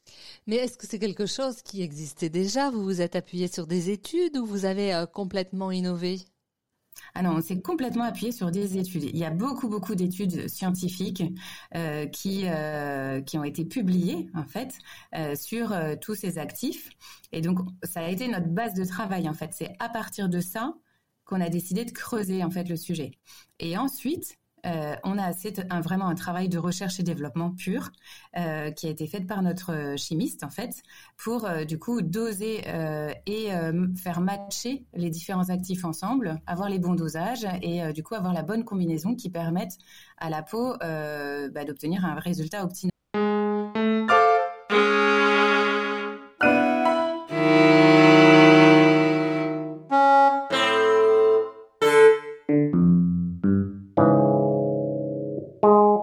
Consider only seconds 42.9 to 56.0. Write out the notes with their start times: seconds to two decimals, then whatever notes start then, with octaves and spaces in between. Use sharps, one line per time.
43.14 G#3
43.75 A3
44.08 A4 C5 F5 D6 F6 A6
44.69 G#3 C#4
46.41 B3 D4 E4 F#5 F6 F#6 D#7
46.85 E5 B5
47.33 D#3 F#3 E4
49.91 C#4
50.50 A2 C4
51.82 D3 A4
52.49 D3
52.73 F2
53.44 G2
53.97 G#2 C#3 E3
55.63 G#3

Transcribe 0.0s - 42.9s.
Mais est-ce que c'est quelque chose qui existait déjà? Vous vous êtes appuyé sur des études ou vous avez euh, complètement innové? Ah non, on s'est complètement appuyé sur des études. Il y a beaucoup beaucoup d'études scientifiques euh, qui euh, qui ont été publiées en fait sur tous ces actifs. Et donc ça a été notre base de travail en fait. C'est à partir de ça qu'on a décidé de creuser en fait le sujet. Et ensuite, euh, on a c'est un, vraiment un travail de recherche et développement pur euh, qui a été fait par notre chimiste en fait pour euh, du coup doser euh, et faire matcher les différents actifs ensemble, avoir les bons dosages et du coup avoir la bonne combinaison qui permette à la peau bah, d'obtenir un résultat